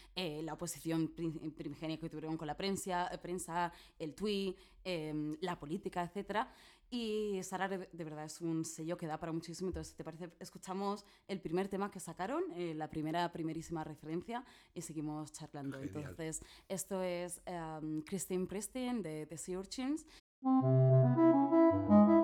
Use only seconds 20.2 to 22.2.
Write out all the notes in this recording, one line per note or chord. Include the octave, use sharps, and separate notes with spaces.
C4
C3
C3
B3
E4
C#4
E4
G2
G#3
E4